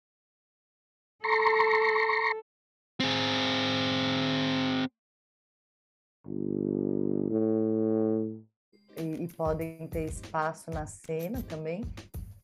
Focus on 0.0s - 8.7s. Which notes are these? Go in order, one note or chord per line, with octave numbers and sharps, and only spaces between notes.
A4 A#5 C6 C#6
C4 G#4
G1
A2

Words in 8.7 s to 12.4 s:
e, e podem ter espaço na cena também.